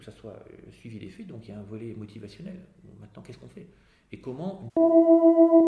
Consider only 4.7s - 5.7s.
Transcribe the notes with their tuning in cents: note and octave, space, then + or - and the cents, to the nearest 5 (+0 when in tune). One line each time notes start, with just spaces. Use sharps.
E4 +10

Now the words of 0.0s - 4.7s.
que ça soit euh, suivi des faits, donc il y a un volet motivationnel. maintenant, qu'est-ce qu'on fait? Et comment